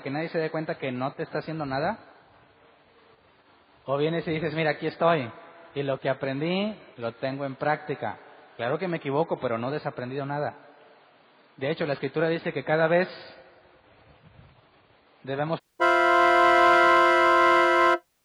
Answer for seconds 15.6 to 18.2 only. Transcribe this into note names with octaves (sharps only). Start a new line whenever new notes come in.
F4 C5 E5 F5 B5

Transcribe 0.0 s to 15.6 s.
que nadie se dé cuenta que no te está haciendo nada. O vienes y dices, mira, aquí estoy. Y lo que aprendí lo tengo en práctica. Claro que me equivoco, pero no he desaprendido nada. De hecho, la escritura dice que cada vez debemos